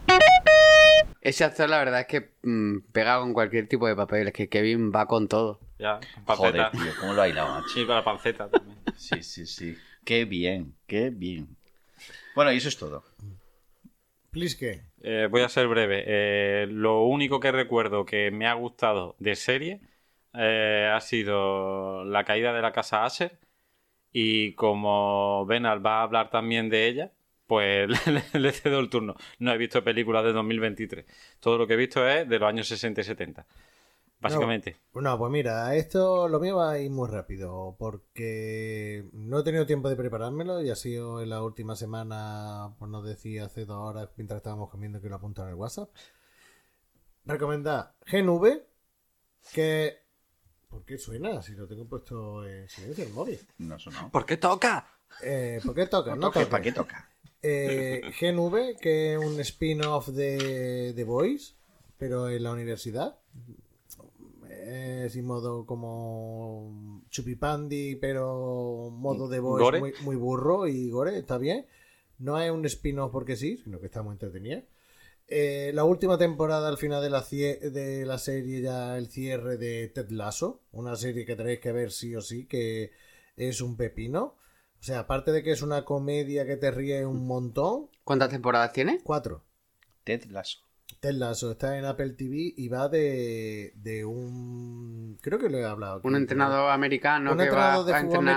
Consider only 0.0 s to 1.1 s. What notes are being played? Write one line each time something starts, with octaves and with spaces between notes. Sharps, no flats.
F#4
D#5
F#5
D#5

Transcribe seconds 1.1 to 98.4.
Ese actor, la verdad es que mm, pega con cualquier tipo de papel. Es que Kevin va con todo. Ya, Joder, panceta. tío, cómo lo ha hilado, macho. Sí, para la panceta también. Sí, sí, sí. Qué bien, qué bien. Bueno, y eso es todo. Eh, voy a ser breve. Eh, lo único que recuerdo que me ha gustado de serie eh, ha sido La caída de la casa Asher. Y como Benal va a hablar también de ella, pues le, le cedo el turno. No he visto películas de 2023. Todo lo que he visto es de los años 60 y 70. Básicamente. No, no, pues mira, esto lo mío va a ir muy rápido porque no he tenido tiempo de preparármelo y ha sido en la última semana, por no decir hace dos horas, mientras estábamos comiendo que lo apunto en el WhatsApp. Recomendar GNV, que... ¿Por qué suena? Si lo tengo puesto en silencio el móvil. No sonó. ¿Por qué toca? Eh, ¿Por qué toca? No toque, toca. ¿Para qué toca? Eh, GNV, que es un spin-off de The Voice, pero en la universidad. Es sin modo como chupipandi, pero modo de Gore. muy, muy burro y gore, está bien. No es un spin-off porque sí, sino que está muy entretenida. Eh, la última temporada, al final de la, cie- de la serie, ya el cierre de Ted Lasso, una serie que tenéis que ver sí o sí, que es un pepino. O sea, aparte de que es una comedia que te ríe un montón, ¿Cuántas temporadas tiene? cuatro. Ted Lasso. Ted Lasso está en Apple TV y va de, de un... Creo que lo he hablado. aquí. Un entrenador americano Un que va entrenador de fútbol entrenar...